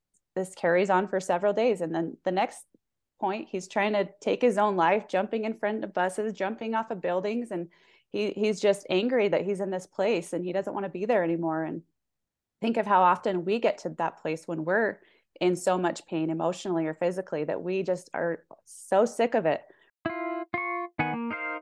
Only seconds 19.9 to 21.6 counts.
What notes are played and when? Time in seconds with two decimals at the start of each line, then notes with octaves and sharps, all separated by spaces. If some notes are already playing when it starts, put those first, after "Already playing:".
20.06 E4 F4
20.54 F4 C#6
20.99 D#3 B3 F#5 G#5
21.13 A#3
21.31 D#4 A#4 C5 F5